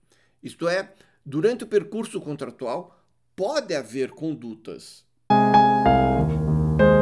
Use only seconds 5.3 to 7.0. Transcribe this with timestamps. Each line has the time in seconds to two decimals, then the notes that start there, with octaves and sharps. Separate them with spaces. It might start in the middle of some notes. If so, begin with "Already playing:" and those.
Already playing: C3 G#3 G#5
5.53 G#3 G#5
5.85 C2 F5
6.17 D#2
6.48 D#2
6.79 G#3 C5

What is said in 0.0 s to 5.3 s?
Isto é, durante o percurso contratual, pode haver condutas